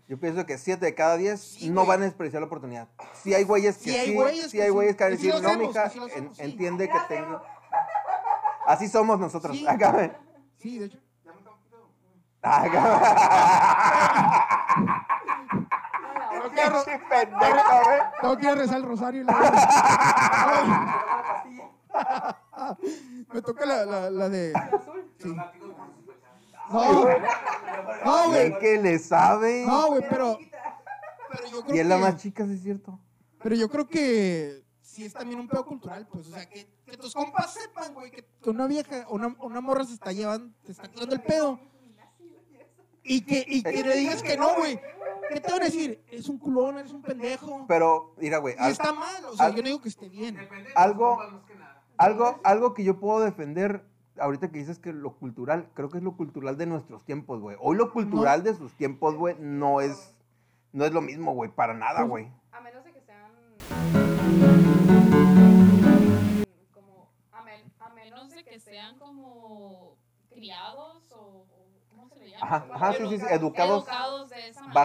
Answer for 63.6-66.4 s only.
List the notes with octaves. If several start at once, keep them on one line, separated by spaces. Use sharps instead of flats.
E2 E3
C#3 E3 G#3 C#4
E2 F#3
C#3 E3 G#3 C#4
D3
F#3 A3
D3 F#3
F#3 A3
G#2 G#3
E3 B3 D4
G#2 G#3